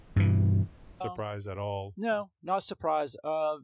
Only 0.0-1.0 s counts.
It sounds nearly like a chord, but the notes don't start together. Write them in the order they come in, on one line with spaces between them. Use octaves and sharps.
G2 E3 B2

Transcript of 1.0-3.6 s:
surprise at all. No, not a surprise. Uh,